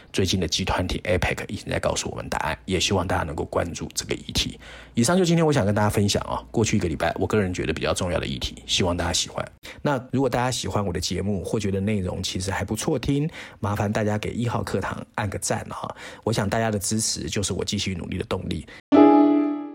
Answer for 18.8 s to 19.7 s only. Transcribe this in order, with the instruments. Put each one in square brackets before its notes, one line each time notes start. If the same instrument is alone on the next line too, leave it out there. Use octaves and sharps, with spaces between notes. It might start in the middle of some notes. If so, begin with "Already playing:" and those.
[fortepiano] D4 E4 G#4